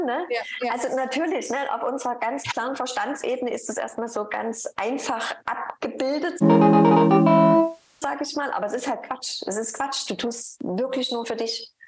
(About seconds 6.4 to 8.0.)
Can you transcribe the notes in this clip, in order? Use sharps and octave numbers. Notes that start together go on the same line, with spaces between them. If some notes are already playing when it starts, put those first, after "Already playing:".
Already playing: E3 G#3 C#4
A#4
G#4
G#4
A#4
G#4
A#4
G4
E4